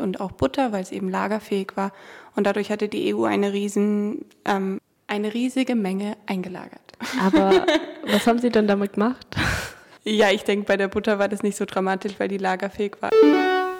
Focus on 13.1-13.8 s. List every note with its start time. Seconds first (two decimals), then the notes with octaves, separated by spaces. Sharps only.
13.12 A4
13.23 D4
13.33 F#4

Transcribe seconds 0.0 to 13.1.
und auch Butter, weil es eben lagerfähig war. Und dadurch hatte die EU eine riesen, ähm, eine riesige Menge eingelagert. Aber was haben Sie denn damit gemacht? Ja, ich denke, bei der Butter war das nicht so dramatisch, weil die lagerfähig war.